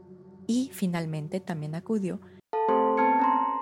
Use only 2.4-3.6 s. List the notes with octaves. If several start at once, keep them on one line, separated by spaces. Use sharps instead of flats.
A4 F5 A5
A3 C4 G4 A4 C5 C6
B3 C4 A5 F6 G#6 C#7
C#4 A#5 C6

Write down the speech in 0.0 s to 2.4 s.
Y finalmente también acudió